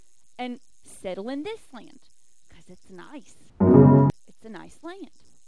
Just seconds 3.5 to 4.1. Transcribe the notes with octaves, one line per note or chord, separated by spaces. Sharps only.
F#2
B2
C#3